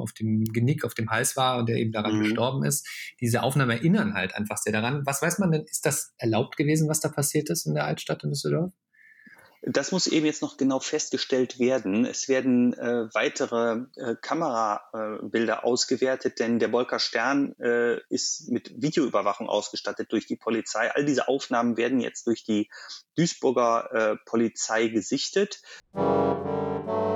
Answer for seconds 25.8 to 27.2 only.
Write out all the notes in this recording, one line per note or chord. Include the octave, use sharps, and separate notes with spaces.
F#2 C#3 E3 G3
F#2 D3 G3
G2 F#3 A3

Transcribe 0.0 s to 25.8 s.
auf dem Genick, auf dem Hals war und der eben daran mhm. gestorben ist. Diese Aufnahmen erinnern halt einfach sehr daran. Was weiß man denn? Ist das erlaubt gewesen, was da passiert ist in der Altstadt in Düsseldorf? Das muss eben jetzt noch genau festgestellt werden. Es werden äh, weitere äh, Kamerabilder äh, ausgewertet, denn der Bolker Stern äh, ist mit Videoüberwachung ausgestattet durch die Polizei. All diese Aufnahmen werden jetzt durch die Duisburger äh, Polizei gesichtet.